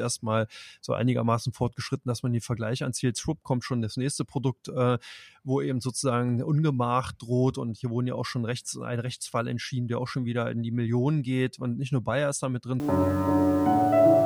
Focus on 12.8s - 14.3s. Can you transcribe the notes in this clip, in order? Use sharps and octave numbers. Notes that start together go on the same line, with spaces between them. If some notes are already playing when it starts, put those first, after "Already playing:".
Already playing: D3
F#2
D3
A2 F#5
E5
E3